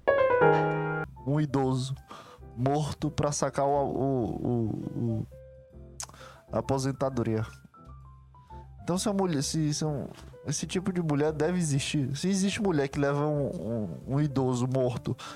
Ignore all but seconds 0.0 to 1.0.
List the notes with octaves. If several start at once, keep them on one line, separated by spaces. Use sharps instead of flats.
C#5
C5
B4
D#3 G#4 A#4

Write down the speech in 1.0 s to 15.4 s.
um idoso morto para sacar o, o, o, a aposentadoria. Então se, mulher, se, se um, esse tipo de mulher deve existir. Se existe mulher que leva um, um, um idoso morto